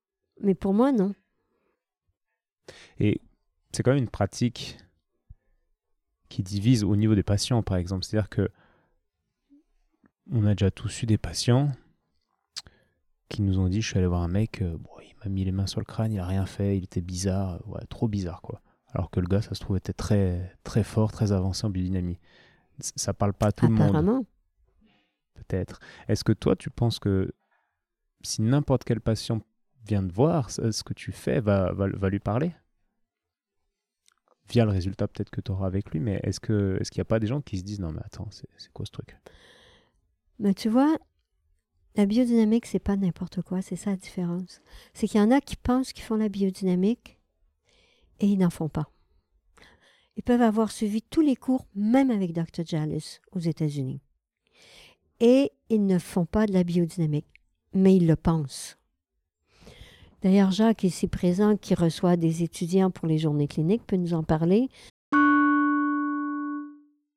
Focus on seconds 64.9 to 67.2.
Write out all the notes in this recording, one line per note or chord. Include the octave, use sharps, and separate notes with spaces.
D4 C#6 F#6